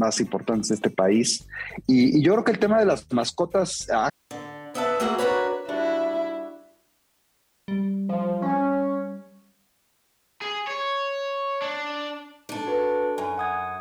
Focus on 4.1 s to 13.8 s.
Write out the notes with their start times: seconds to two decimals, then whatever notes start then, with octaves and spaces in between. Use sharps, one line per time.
4.31 D3
4.74 D3 B3 B4 E5 G5 A5
5.00 A3 A#3 F#4 G#4 F#5
5.18 D4 F#4 G#4 A#4 B4 C#5
5.68 G3 D4 E4 F#4
7.68 G3
8.09 F3
8.42 C#4
10.42 G#4
10.68 C#5
11.62 D4
12.49 D4 A4
12.67 F#4 B4
13.18 F#2 G#5
13.38 F#5 D#6 G#6